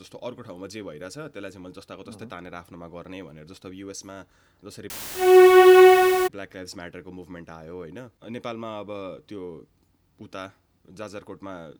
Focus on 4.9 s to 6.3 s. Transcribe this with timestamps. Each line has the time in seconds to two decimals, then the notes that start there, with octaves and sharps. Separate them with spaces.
5.14 F#4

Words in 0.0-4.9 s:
जस्तो अर्को ठाउँमा जे भइरहेछ त्यसलाई चाहिँ मैले जस्ताको जस्तै तानेर आफ्नोमा गर्ने भनेर जस्तो अब युएसमा जसरी